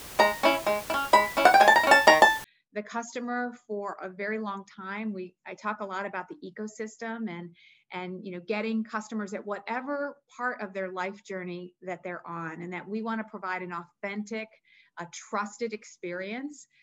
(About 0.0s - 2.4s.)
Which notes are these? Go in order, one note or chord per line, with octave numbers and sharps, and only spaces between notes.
G#3 A#5
C#4 E4
G#3
E4
C#4
G#3 B5
C#4 E4
F#5
G5
G#3 G#5
A5
A#5
E4
C#4 A5
D#3 A#5
A5